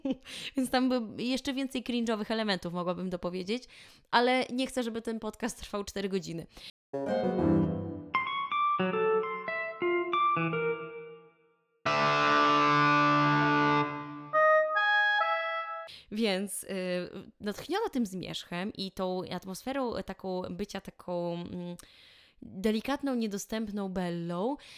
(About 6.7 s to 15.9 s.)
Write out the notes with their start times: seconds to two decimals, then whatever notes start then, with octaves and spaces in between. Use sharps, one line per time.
6.93 C#3
7.06 G#3 A#3 C5 F#5
7.23 F#3 B3
7.38 E2 G2 E3
8.15 C6
8.27 C#6
8.52 D6
8.80 F#3
8.93 A4
9.23 C6
9.48 E5
9.82 F4
10.13 D6
10.37 E3
10.53 A#4
11.86 D3 E5
14.34 D#5
14.76 G#5
15.21 E5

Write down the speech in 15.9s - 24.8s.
Więc yy, natchniona tym zmierzchem i tą atmosferą taką bycia taką... Yy, delikatną, niedostępną Bellą,